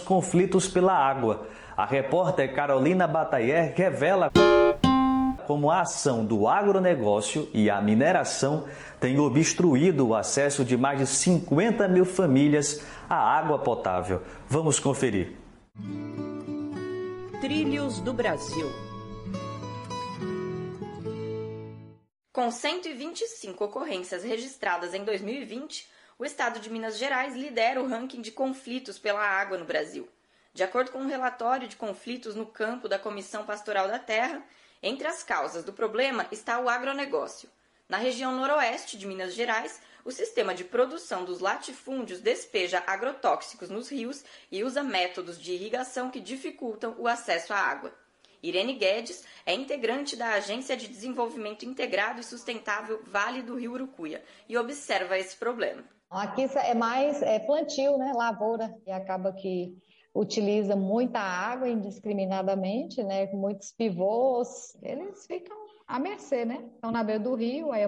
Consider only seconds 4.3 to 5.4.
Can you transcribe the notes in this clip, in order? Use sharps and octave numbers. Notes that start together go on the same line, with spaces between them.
F4 G#4 D5
C4